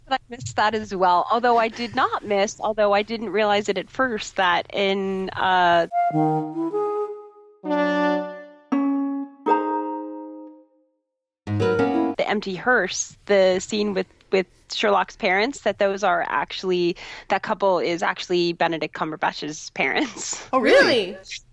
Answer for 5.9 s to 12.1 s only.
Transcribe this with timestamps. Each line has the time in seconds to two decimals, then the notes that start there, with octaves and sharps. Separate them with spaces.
5.92 F5
6.12 D#3
6.54 E4
6.72 G#4
7.64 F#3 D4
8.72 C#4
9.46 D#4 G#4 C5 A#5
11.47 G#2
11.60 F#3 A#4 B4
11.79 A#3 B3 C#4
11.93 E4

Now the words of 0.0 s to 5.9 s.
that I missed that as well. Although I did not miss, although I didn't realize it at first, that in uh,